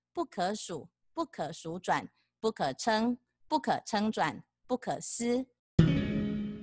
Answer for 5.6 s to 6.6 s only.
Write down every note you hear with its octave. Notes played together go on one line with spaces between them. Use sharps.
D#3
C#4
G#3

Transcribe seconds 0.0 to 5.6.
不可数不可数转，不可称不可称转，不可思